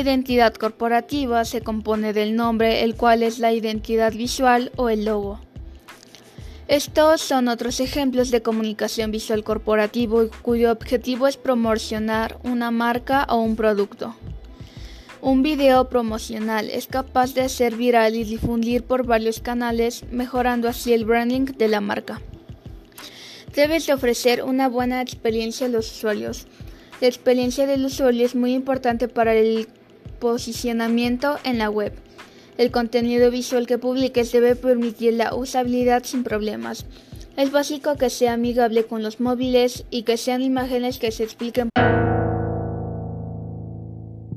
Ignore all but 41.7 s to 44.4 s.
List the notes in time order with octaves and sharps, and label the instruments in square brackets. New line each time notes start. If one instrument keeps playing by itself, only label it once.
[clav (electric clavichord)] A1 E2 E3 A#3 B3 F#5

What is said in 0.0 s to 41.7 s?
identidad corporativa se compone del nombre, el cual es la identidad visual o el logo. Estos son otros ejemplos de comunicación visual corporativo cuyo objetivo es promocionar una marca o un producto. Un video promocional es capaz de ser viral y difundir por varios canales, mejorando así el branding de la marca. Debes de ofrecer una buena experiencia a los usuarios. La experiencia del usuario es muy importante para el posicionamiento en la web. El contenido visual que publiques debe permitir la usabilidad sin problemas. Es básico que sea amigable con los móviles y que sean imágenes que se expliquen